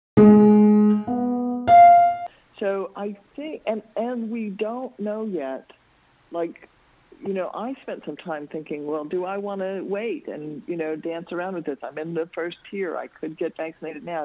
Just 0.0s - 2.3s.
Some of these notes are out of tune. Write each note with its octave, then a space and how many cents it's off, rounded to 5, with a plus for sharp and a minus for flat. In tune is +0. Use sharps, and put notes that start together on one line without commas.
G#3 +20
B3 -10
F5 -5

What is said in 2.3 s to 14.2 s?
So I think, and and we don't know yet, like you know, I spent some time thinking, well, do I want to wait and, you know, dance around with this? I'm in the first tier. I could get vaccinated now.